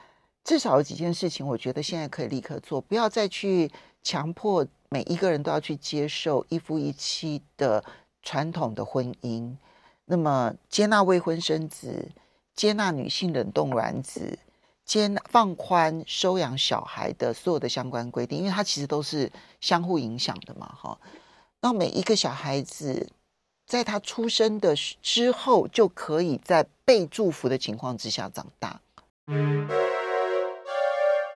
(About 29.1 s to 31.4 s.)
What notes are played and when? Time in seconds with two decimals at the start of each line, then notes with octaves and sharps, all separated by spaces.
29.27 D3 G#3
29.68 F#4 A#4 C5 C#5 E5
30.64 C#5 D5 F5 G5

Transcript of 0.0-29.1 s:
至少有几件事情，我觉得现在可以立刻做，不要再去强迫每一个人都要去接受一夫一妻的传统的婚姻。那么，接纳未婚生子，接纳女性冷冻卵子，接纳放宽收养小孩的所有的相关规定，因为它其实都是相互影响的嘛，哈。那每一个小孩子，在他出生的之后，就可以在被祝福的情况之下长大。